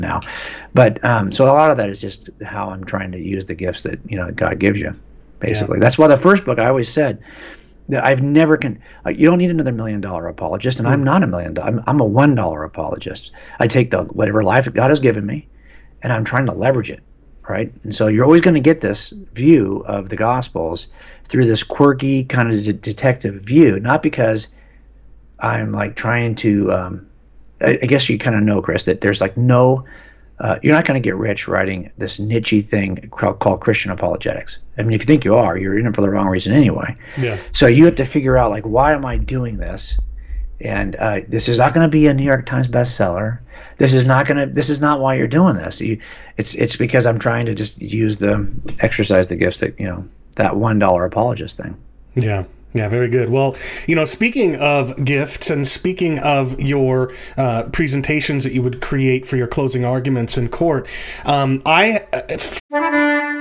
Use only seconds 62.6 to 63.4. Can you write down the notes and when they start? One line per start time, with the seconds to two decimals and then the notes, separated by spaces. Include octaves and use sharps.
62.71 D4
62.81 E4
62.91 D4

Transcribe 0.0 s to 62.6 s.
now. But um, so a lot of that is just how I'm trying to use the gifts that you know God gives you. Basically, yeah. that's why the first book I always said that I've never can. Uh, you don't need another million dollar apologist, and I'm hmm. not a million. I'm, I'm a one dollar apologist. I take the whatever life God has given me, and I'm trying to leverage it, right? And so you're always going to get this view of the Gospels through this quirky kind of de- detective view, not because I'm like trying to. Um, I, I guess you kind of know, Chris, that there's like no uh, you're not going to get rich writing this nichey thing called, called, Christian apologetics. I mean, if you think you are, you're in it for the wrong reason anyway. Yeah. So you have to figure out like, why am I doing this? And uh, this is not going to be a New York Times bestseller. This is not going to. This is not why you're doing this. You, it's it's because I'm trying to just use the exercise the gifts that you know that one dollar apologist thing. Yeah. Yeah, very good. Well, you know, speaking of gifts and speaking of your uh, presentations that you would create for your closing arguments in court, um, I